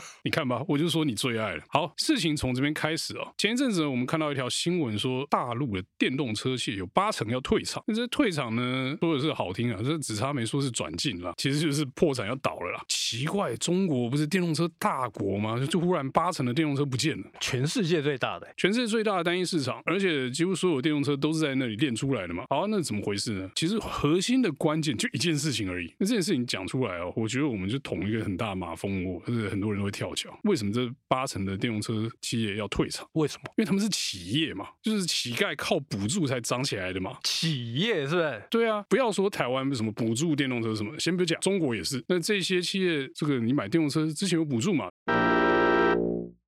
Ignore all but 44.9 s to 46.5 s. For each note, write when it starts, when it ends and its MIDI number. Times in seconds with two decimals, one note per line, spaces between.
45.08 46.23 34
45.08 45.93 64
45.08 45.93 67
45.08 45.93 70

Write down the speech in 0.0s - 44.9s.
你看吧，我就说你最爱了。好，事情从这边开始哦。前一阵子呢，我们看到一条新闻说，大陆的电动车企业有八成要退场。那这退场呢，说的是好听啊，这只差没说是转进了，其实就是破产要倒了啦。奇怪，中国不是电动车大国吗？就就忽然八成的电动车不见了，全世界最大的，全世界最大的单一市场，而且几乎所有电动车都是在那里练出来的嘛。好，那怎么回事呢？其实核心的关键就一件事情而已。那这件事情讲出来哦，我觉得我们就捅一个很大的马蜂窝，就是很多人都会跳脚。为什么这八成的电动车企业要退场？为什么？因为他们是企业嘛，就是乞丐靠补助才涨起来的嘛。企业是不是？对啊，不要说台湾什么补助电动车什么，先不讲，中国也是。那这些企业，这个你买电动车之前有补助嘛？